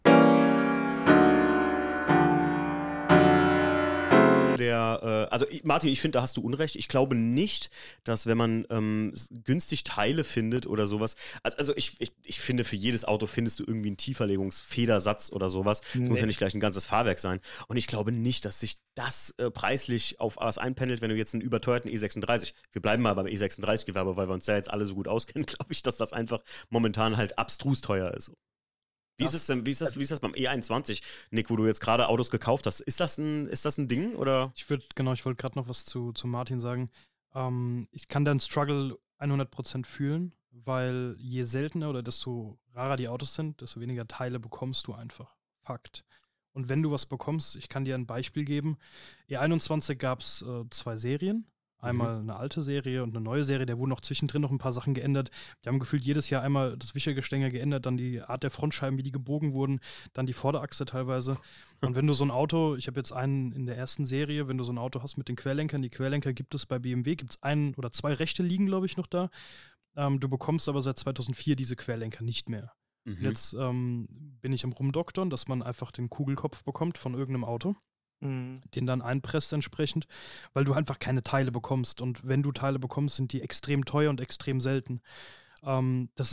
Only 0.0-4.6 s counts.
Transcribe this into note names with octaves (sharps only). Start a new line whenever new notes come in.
E3 G3 A#3 C#4
D2 D3 F#3 A#3 D#4
D#2 D3 F3
F2 D3 F#3
C#3 F#3 A3 C4 E4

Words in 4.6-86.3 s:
der, äh, also Martin, ich finde, da hast du Unrecht. Ich glaube nicht, dass wenn man ähm, günstig Teile findet oder sowas, also, also ich, ich, ich finde, für jedes Auto findest du irgendwie einen Tieferlegungsfedersatz oder sowas. Mhm muss ja nicht gleich ein ganzes Fahrwerk sein. Und ich glaube nicht, dass sich das äh, preislich auf was einpendelt, wenn du jetzt einen überteuerten E36, wir bleiben mal beim E36-Gewerbe, weil wir uns da jetzt alle so gut auskennen, glaube ich, dass das einfach momentan halt abstrus teuer ist. Wie ist es denn, wie ist das, wie ist das beim E21, Nick, wo du jetzt gerade Autos gekauft hast? Ist das ein, ist das ein Ding oder? Ich würde, genau, ich wollte gerade noch was zu, zu Martin sagen. Ähm, ich kann deinen Struggle 100% fühlen, weil je seltener oder desto rarer die Autos sind, desto weniger Teile bekommst du einfach. Fakt. Und wenn du was bekommst, ich kann dir ein Beispiel geben. E21 gab es äh, zwei Serien. Einmal mhm. eine alte Serie und eine neue Serie. Da wurden noch zwischendrin noch ein paar Sachen geändert. Die haben gefühlt jedes Jahr einmal das Wischergestänge geändert, dann die Art der Frontscheiben, wie die gebogen wurden, dann die Vorderachse teilweise. Und wenn du so ein Auto, ich habe jetzt einen in der ersten Serie, wenn du so ein Auto hast mit den Querlenkern, die Querlenker gibt es bei BMW, gibt es einen oder zwei rechte liegen, glaube ich, noch da. Ähm, du bekommst aber seit 2004 diese Querlenker nicht mehr. Mhm. Jetzt ähm, bin ich am Rumdoktern, dass man einfach den Kugelkopf bekommt von irgendeinem Auto. Mhm. Den dann einpresst entsprechend, weil du einfach keine Teile bekommst. Und wenn du Teile bekommst, sind die extrem teuer und extrem selten. Ähm, das